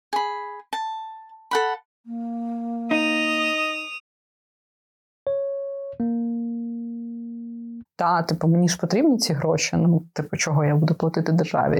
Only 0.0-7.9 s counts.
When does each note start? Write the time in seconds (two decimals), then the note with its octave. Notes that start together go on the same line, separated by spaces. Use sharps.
0.13 G#4 B5
0.73 A5
1.51 A4 F#5 B5
2.06 A#3
2.91 D#4 D#5 D#6 F7
5.27 C#5
6.00 A#3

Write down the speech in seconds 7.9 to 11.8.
Та, типу, мені ж потрібні ці гроші. Ну, типу, чого я буду платити державі?